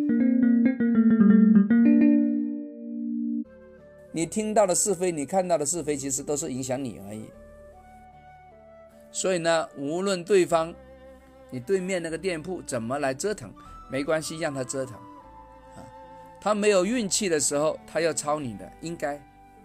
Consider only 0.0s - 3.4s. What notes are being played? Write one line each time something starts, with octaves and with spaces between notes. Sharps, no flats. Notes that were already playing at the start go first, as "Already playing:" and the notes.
Already playing: D4
A#3
C4
A#3
C4
A#3
A3
A3
G3
A3
G3
A#3
D4
D4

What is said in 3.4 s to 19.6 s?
你听到的是非，你看到的是非，其实都是影响你而已。所以呢，无论对方，你对面那个店铺怎么来折腾，没关系，让他折腾啊。他没有运气的时候，他要抄你的，应该，